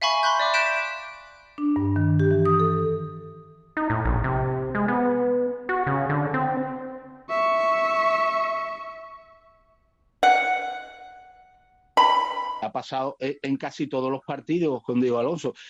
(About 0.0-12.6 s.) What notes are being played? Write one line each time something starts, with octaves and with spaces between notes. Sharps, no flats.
E5 F5 G#5 B5 C#6
B5 C6 F#6 G6
D5 E5 D6
F#6 G6 B6 D7 E7
D4
G2
D#3
G4
E3
D#6
A4
D#4
A2
A#1
C3
G#3
B3
F#4
C#3
D3
C4
E5 C#6
F#5
B5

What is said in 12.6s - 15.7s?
Ha pasado eh, en casi todos los partidos con Diego Alonso,